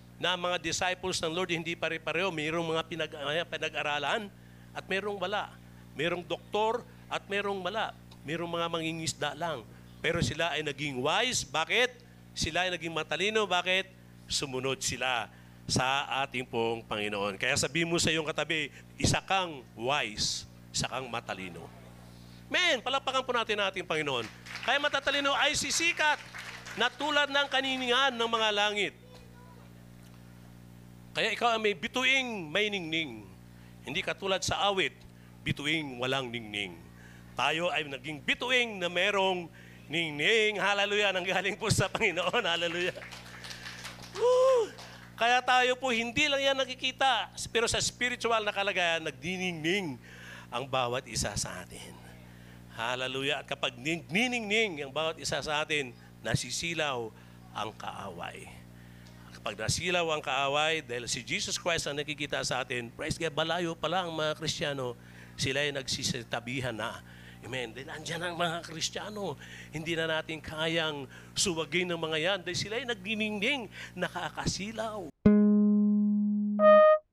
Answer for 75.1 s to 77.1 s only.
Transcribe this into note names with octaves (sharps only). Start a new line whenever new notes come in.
G#3
D#5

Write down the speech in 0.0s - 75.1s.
na mga disciples ng Lord hindi pare-pareho. Mayroong mga pinag- uh, pinag-aralan at mayroong wala. Mayroong doktor at mayroong wala. Mayroong mga mangingisda lang. Pero sila ay naging wise. Bakit? Sila ay naging matalino. Bakit? Sumunod sila sa ating pong Panginoon. Kaya sabi mo sa iyong katabi, isa kang wise, isa kang matalino. Men, palapakan po natin ang ating Panginoon. Kaya matatalino ay sisikat na tulad ng kaniningan ng mga langit. Kaya ikaw ay may bituing may ningning. Hindi katulad sa awit, bituing walang ningning. Tayo ay naging bituing na merong ningning. Hallelujah, nanggaling po sa Panginoon. Hallelujah. Woo! Kaya tayo po hindi lang yan nakikita, pero sa spiritual na kalagayan, nagdiningning ang bawat isa sa atin. Hallelujah. At kapag ning- niningning ang bawat isa sa atin, nasisilaw ang kaaway. Kapag nasilaw ang kaaway, dahil si Jesus Christ ang nakikita sa atin, praise God, balayo pa lang mga Kristiyano, sila ay nagsisitabihan na. Amen. Dahil andyan ang mga Kristiyano. Hindi na natin kayang suwagin ng mga yan. Dahil sila ay nagdiningning, nakakasilaw.